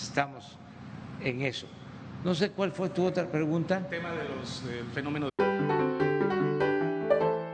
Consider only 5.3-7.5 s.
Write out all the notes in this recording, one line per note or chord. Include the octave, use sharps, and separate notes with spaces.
G3 G4 B4
D3
F#4 A4
C4
D3 G4
G3
F#4
D3
D4 G4 B4
E3
A3
D5
E3 A4 C5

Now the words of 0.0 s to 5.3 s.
estamos en eso. No sé cuál fue tu otra pregunta. El tema del fenómeno